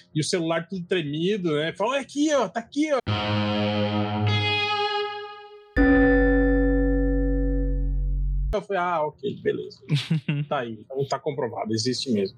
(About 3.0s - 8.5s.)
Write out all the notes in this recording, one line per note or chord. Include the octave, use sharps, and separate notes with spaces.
G#2
G#4
F#1 C#4 B4 A6